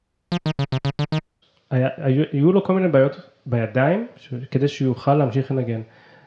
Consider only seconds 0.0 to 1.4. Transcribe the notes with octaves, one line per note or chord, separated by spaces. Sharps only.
F3
D#3
C#3
C3
C#3
D3
D#3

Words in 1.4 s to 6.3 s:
היה, היו, היו לו כל מיני בעיות בידיים ש... כדי שהוא יוכל להמשיך לנגן.